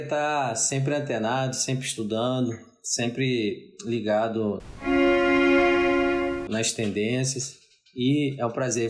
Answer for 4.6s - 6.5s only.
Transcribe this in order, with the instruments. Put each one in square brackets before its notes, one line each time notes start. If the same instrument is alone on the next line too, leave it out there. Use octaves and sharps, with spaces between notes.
[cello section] C#4 F4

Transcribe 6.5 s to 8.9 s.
nas tendências. E é um prazer